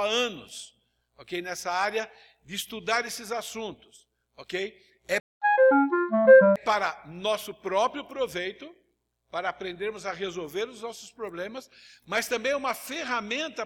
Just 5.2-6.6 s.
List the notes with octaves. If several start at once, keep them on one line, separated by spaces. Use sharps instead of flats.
G#5
C5
C#4
F4
A3
C5
G3